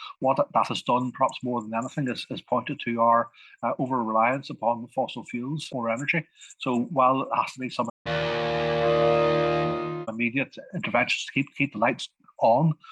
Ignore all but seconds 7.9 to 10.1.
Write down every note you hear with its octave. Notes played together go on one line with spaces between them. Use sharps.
D#2 A#2
D#4 F4